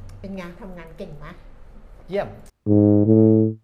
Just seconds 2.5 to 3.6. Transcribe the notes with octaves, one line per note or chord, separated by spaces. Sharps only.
G#2
A2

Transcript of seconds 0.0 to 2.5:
เป็นไงทำงานเก่งไหมเยี่ยม